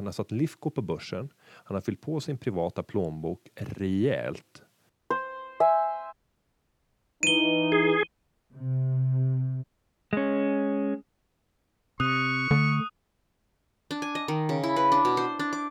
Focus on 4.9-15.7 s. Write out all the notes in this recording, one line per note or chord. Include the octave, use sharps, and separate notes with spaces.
C5
E5 G#5
E3 D#4 D#7 G7
G#4
C3
G#3 C#4
C3 C#6 D#6 F#6 D#7
D3 A3
D4
G#5
D#5
D#3
C#3
E4
B4
D4
B2
C5
D4
D6